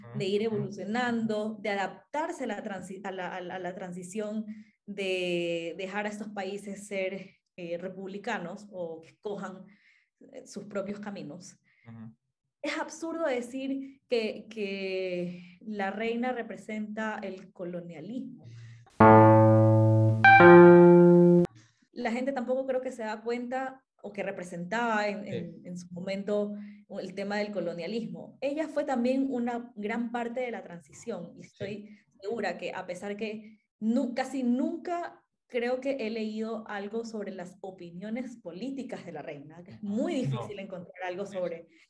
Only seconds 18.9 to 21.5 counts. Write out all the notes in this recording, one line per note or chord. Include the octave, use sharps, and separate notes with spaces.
A2
G5
F3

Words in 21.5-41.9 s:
La gente tampoco creo que se da cuenta o que representaba en, en, su momento el tema del colonialismo. Ella fue también una gran parte de la transición y estoy segura que a pesar que casi nunca creo que he leído algo sobre las opiniones políticas de la reina, que es muy difícil encontrar algo sobre,